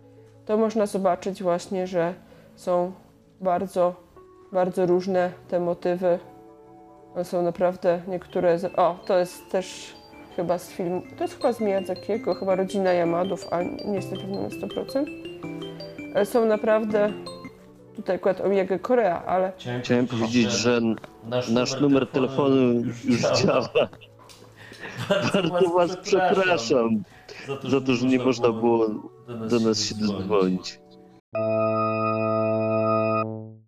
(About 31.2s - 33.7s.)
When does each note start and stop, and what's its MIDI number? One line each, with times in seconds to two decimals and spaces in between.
31.35 33.63 45
31.35 33.23 76
31.35 33.23 87